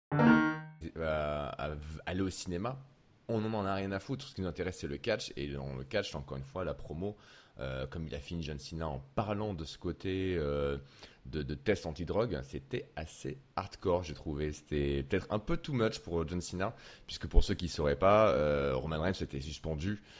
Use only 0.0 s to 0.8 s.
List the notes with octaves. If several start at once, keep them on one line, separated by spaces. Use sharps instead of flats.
D3
A#3
D#3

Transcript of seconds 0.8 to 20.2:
à, à, aller au cinéma on n'en a rien à foutre. Ce qui nous intéresse, c'est le catch. Et dans le catch, encore une fois, la promo, euh, comme il a fini John Cena en parlant de ce côté euh, de, de, test anti-drogue, c'était assez hardcore, j'ai trouvé. C'était peut-être un peu too much pour John Cena, puisque pour ceux qui ne sauraient pas, euh, Roman Reigns était suspendu